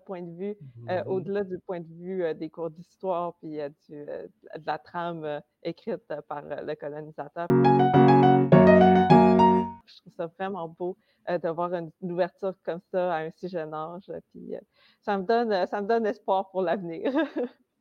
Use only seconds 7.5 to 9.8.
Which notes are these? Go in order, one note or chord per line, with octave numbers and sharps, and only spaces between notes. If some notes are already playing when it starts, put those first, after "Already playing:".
Already playing: C#3 F#3 A#3
G#5
F#5
C#3 F#3 A#3 F#5
G#5
F#5
F#2 F#3 A#3 C#5
D#5
F#5
F#5
F#2 F#3 A#3 G#5
A#5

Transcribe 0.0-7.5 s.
point de vue, mm-hmm. au-delà du point de vue des cours d'histoire puis du, de la trame écrite par le colonisateur.